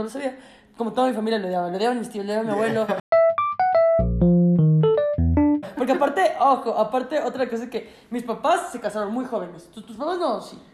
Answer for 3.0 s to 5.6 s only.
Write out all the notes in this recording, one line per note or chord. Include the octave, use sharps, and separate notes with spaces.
E5
D6
F#5
E5
A#1
F3
D#3
A4
D5
E2
D4